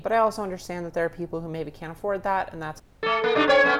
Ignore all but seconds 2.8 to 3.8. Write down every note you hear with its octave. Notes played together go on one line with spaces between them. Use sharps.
A3 A4
A#3
B2 D4 D#4
C4 C#5
A3 B3 C#4